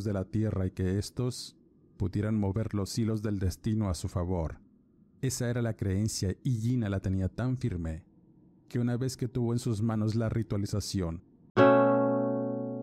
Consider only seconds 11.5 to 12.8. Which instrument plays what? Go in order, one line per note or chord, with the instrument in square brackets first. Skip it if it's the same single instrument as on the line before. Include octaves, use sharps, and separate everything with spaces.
[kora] B2 A3 C#4 E5